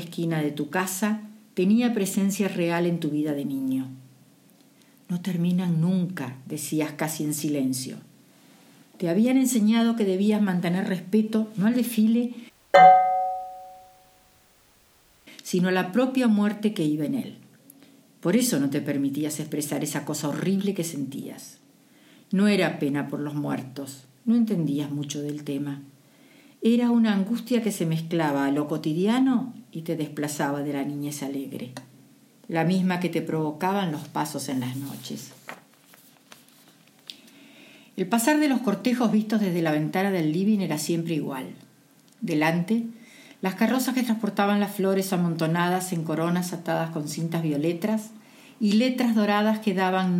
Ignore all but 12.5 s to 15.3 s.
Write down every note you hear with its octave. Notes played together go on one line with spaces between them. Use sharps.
C#5 F#5 D#6